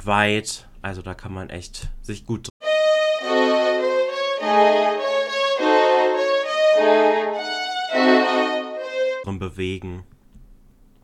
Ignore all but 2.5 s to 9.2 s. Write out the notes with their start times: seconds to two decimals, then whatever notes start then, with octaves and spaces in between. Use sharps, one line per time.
2.64 D#5
3.23 C4 F#4 A4 D#5
3.82 C5
4.11 C#5
4.41 A3 D#4 G#4 D#5
4.99 C#5
5.29 C#5
5.58 D#4 F#4 A4 C5
6.17 C#5
6.47 D#5
6.76 A3 D#4 G#4
7.35 F#5
7.93 C4 D#4 F#4 A4 E5
8.24 D#5
8.82 C5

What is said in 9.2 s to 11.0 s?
drin bewegen.